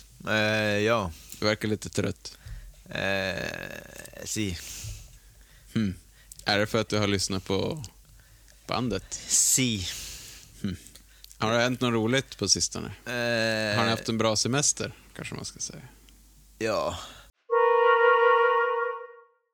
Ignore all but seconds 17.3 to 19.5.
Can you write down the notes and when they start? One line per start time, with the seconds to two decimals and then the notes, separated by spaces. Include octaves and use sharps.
17.50 A#4 B4 C#6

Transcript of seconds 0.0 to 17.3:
Eh, ja. Du verkar lite trött. Eh, si. Mm. Är det för att du har lyssnat på bandet? Si. Har det hänt något roligt på sistone? Eh, Har ni haft en bra semester, kanske man ska säga? Ja.